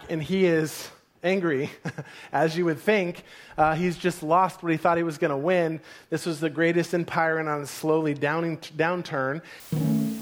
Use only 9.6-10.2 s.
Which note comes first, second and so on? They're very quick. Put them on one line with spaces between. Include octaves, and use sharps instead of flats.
D#3 B3 C#4 A3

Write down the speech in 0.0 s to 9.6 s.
and he is angry, as you would think. Uh, he's just lost what he thought he was going to win. This was the greatest empire and on a slowly downing, downturn.